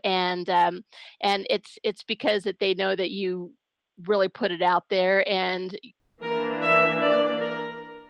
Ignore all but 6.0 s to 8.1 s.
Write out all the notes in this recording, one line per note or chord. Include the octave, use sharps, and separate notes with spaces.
E3 A#3 D4 A#4
E5
D5
A#4